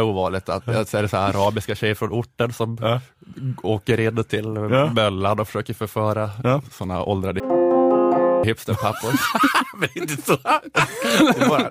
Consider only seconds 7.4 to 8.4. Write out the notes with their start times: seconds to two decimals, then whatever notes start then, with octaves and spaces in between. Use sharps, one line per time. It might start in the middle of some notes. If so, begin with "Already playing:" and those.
Already playing: G#3 C4
7.50 F3
7.71 C4
7.90 G#3
8.12 F3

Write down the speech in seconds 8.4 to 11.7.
hipsterpappor. Men inte så. Bara,